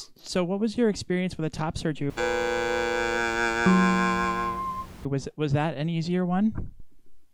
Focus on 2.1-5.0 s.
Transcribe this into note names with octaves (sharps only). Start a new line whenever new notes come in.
A#2 B4
F#3 C6